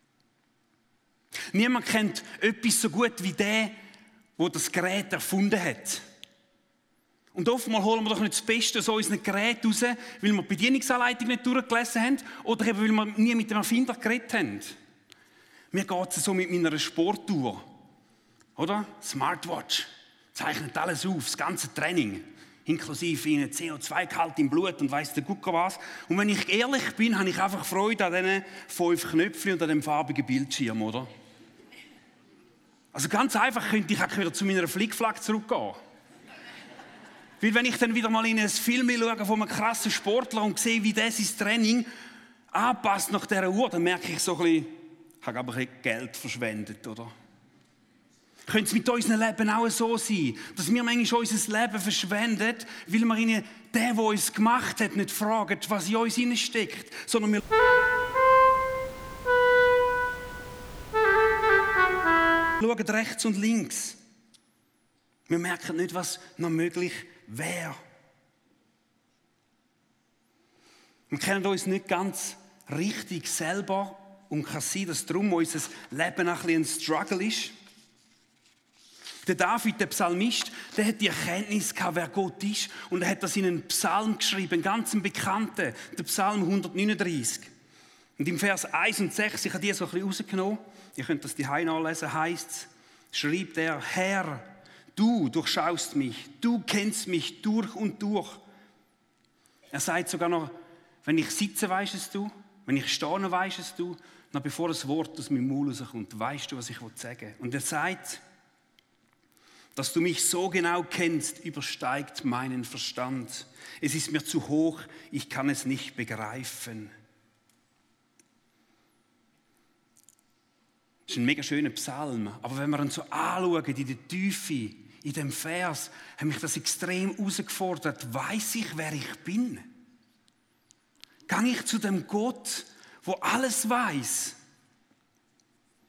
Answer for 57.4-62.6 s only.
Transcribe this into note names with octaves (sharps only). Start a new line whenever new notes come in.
A4
B4
C5
B4
A4
G4
A4
A4
G4
F#4
E4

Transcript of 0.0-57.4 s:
Niemand kennt etwas so gut wie der, der das Gerät erfunden hat. Und oftmals holen wir doch nicht das Beste aus unseren Geräten raus, weil wir die Bedienungsanleitung nicht durchgelesen haben oder eben weil wir nie mit dem Erfinder geredet haben. Mir geht es so mit meiner Sporttour. Oder? Smartwatch. Zeichnet alles auf, das ganze Training. Inklusive ihnen CO2-Gehalt im Blut und weiss der Gucker was. Und wenn ich ehrlich bin, habe ich einfach Freude an diesen fünf Knöpfen und an dem farbigen Bildschirm, oder? Also ganz einfach könnte ich auch wieder zu meiner Flickflack zurückgehen. Weil wenn ich dann wieder mal in ein Film schaue von einem krassen Sportler und sehe, wie der sein Training anpasst nach dieser Uhr, dann merke ich so ein bisschen, ich habe aber ein Geld verschwendet, oder? Könnte es mit unserem Leben auch so sein, dass wir manchmal unser Leben verschwenden, weil wir ihnen, der, der uns gemacht hat, nicht fragen, was in uns steckt, sondern wir